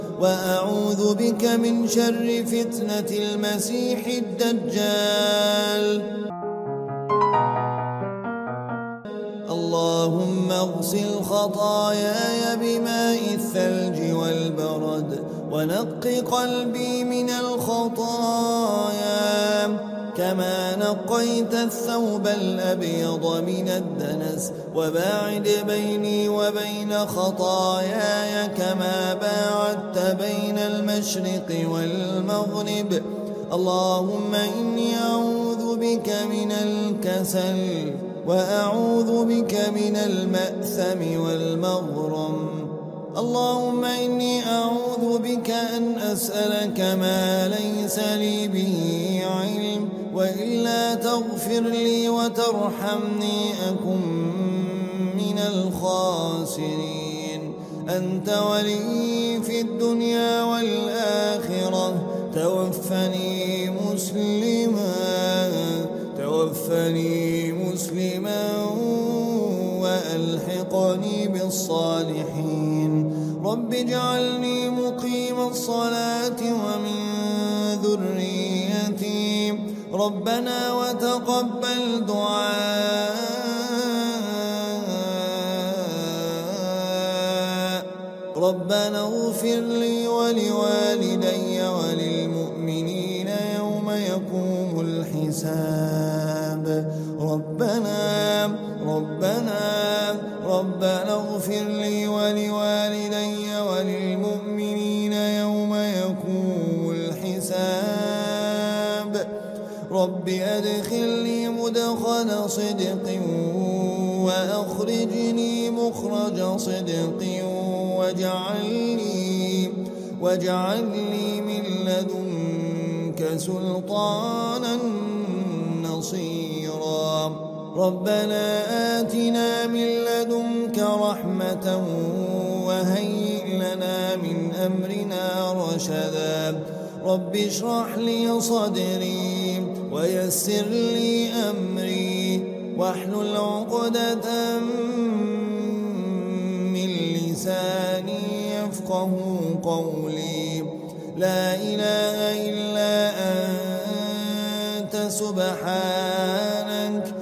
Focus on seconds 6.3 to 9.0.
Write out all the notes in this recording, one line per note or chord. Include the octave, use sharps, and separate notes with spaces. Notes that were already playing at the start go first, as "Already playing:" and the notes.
Already playing: F3
G#3
C#3
C#3
G#3 C6
B5
B2 A#5
B2
B2
G3
A#3
B2
A#3